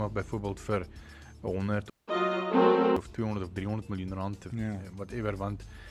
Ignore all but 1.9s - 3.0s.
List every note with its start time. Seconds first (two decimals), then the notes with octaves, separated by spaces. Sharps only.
2.09 F#3 F4 D#5
2.52 F#3 G#3 A3 C4 A4 A#4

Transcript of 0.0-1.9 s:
maar byvoorbeeld vir 100